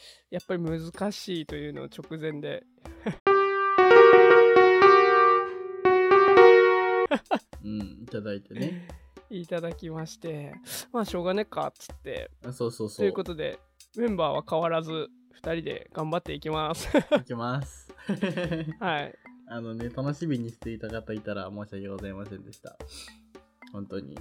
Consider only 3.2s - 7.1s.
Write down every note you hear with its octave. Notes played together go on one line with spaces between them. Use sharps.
G4
F#4
A#4
G4
F#4 A#4
F#4 A#4
F#4
G4
F#4
G4
G4
F#4 A#4